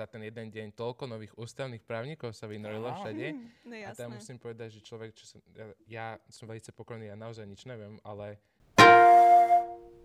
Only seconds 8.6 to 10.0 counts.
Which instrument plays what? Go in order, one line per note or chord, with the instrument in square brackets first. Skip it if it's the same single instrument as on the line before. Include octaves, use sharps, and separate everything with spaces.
[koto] F4 A#4 G5 [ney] F5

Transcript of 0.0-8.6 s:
ten jeden deň toľko nových ústavných právnikov sa vynorilo všade. No, a tam musím povedať, že človek, čo som, ja, ja som veľmi pokorný, ja naozaj nič neviem, ale